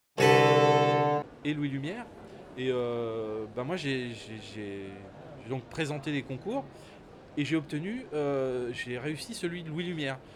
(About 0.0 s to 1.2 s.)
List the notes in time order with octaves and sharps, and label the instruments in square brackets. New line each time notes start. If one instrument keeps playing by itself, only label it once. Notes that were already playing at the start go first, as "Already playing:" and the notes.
[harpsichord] C2 F#4 B4 [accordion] D3 [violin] A4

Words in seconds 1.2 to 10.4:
et Louis Lumière. Et ben moi j'ai donc présenté les concours et j'ai obtenu, j'ai réussi celui de Louis Lumière.